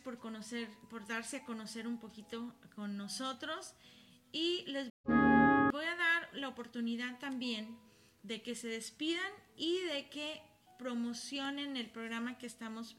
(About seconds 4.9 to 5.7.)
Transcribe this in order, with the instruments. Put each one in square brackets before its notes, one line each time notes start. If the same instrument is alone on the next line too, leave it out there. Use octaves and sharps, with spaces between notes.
[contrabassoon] D#2 [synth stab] A#3 [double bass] C#4 [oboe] G#4